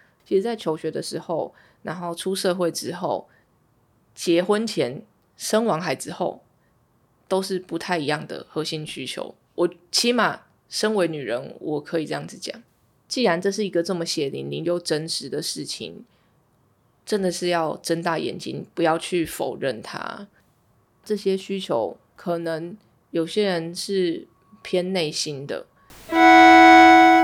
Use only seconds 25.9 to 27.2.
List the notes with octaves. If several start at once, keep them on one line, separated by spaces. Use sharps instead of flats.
E4 F#5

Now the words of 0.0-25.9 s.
其实，在求学的时候，然后出社会之后，结婚前，生完孩子后。都是不太一样的核心需求。我起码身为女人，我可以这样子讲。既然这是一个这么血淋淋又真实的事情，真的是要睁大眼睛，不要去否认它。这些需求可能有些人是偏内心的